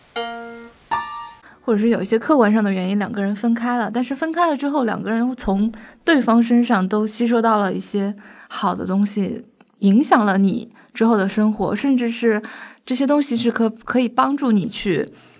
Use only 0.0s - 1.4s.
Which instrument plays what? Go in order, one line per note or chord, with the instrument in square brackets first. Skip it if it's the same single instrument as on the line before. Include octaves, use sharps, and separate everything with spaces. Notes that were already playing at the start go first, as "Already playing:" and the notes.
[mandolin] A#3
[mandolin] A5 [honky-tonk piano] A#5 D6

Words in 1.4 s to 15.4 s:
或者是有一些客观上的原因，两个人分开了。但是分开了之后，两个人从对方身上都吸收到了一些好的东西，影响了你之后的生活，甚至是这些东西是可可以帮助你去，